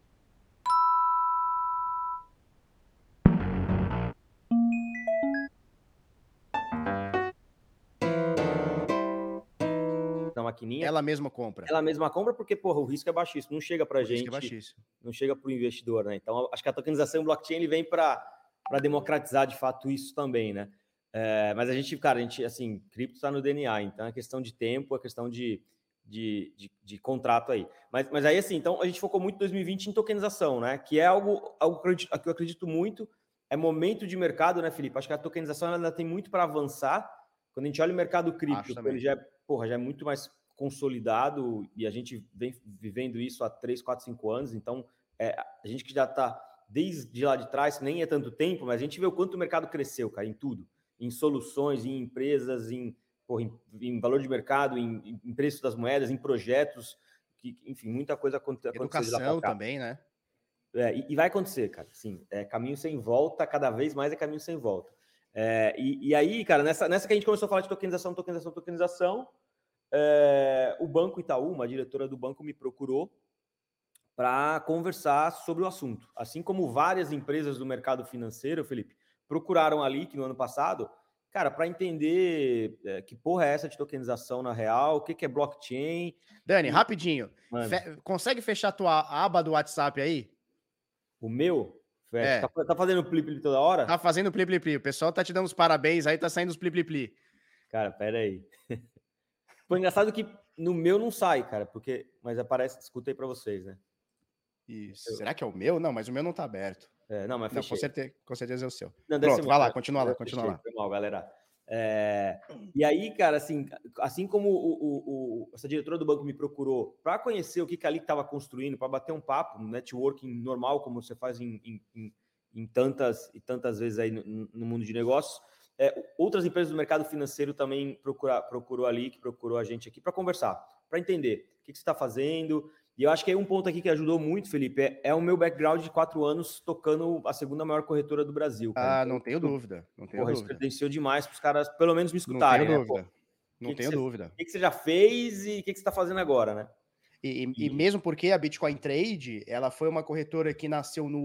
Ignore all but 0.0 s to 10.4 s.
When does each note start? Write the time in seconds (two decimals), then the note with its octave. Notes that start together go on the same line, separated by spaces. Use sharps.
0.66 B5 E6
3.26 E3 F#3 G3 A#3
3.40 F1 F#2
3.69 F1 D2 G2 F#3
3.90 A#1
4.51 A#3
4.72 D#7
4.95 B6
5.07 E5
5.23 C#4
5.34 G#6
6.54 A5
6.72 D#2
6.86 G2
7.14 F#4
8.02 E3 F3 E4
8.37 E2 D3 D#3 F3
8.88 G3 E4 C5
9.60 E3 D#4